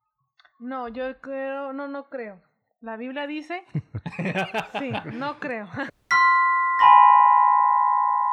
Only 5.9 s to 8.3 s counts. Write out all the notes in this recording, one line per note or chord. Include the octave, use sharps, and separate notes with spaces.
C6 F6 B6
G#5 A5 B5 C6 A#6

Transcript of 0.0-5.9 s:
No, yo creo, no, no creo. La Biblia dice, sí, no creo.